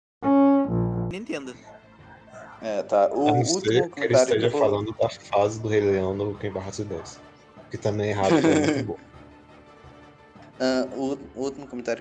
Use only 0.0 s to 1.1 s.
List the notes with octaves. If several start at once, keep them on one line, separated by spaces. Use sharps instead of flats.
C#4
A#1